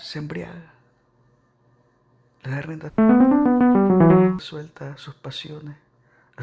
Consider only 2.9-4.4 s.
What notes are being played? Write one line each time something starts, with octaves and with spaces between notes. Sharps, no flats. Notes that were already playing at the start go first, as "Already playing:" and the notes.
A3
B3
C4
D4
B3
B3
G3
F#3
E3
F#3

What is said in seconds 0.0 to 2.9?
se embriaga, le da rienda